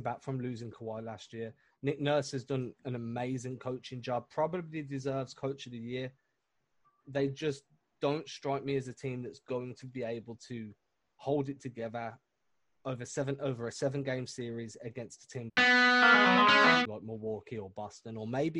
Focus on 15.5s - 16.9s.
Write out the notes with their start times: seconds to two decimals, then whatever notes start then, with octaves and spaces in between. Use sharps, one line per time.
15.58 B3
16.03 A#3
16.14 G#3
16.26 F#3
16.38 G#3
16.49 G#3 C#4
16.64 E3 B3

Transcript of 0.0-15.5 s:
back from losing Kawhi last year. Nick Nurse has done an amazing coaching job, probably deserves Coach of the Year. They just don't strike me as a team that's going to be able to hold it together over seven over a seven game series against a team